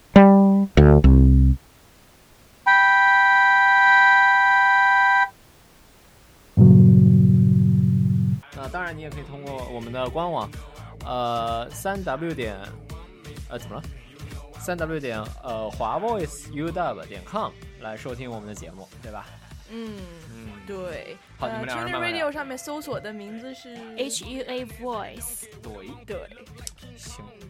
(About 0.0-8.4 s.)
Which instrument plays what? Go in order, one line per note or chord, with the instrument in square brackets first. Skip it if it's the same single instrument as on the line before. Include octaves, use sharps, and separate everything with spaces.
[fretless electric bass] G3
D2
C2
[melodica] G5 B5
[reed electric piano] G2 A#2 C#3 F#3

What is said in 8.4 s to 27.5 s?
那当然，你也可以通过我们的官网，呃，三 W 点，呃，怎么了？三 W 点呃华 voice uw 点 com 来收听我们的节目，对吧？嗯嗯，对。好，你们俩 Tuning Radio 上面搜索的名字是 H U A Voice。对对。行，